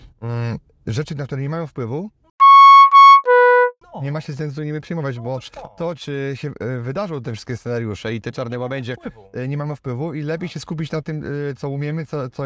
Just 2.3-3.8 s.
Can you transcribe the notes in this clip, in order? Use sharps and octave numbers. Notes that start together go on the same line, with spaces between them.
C#6
C#6
B4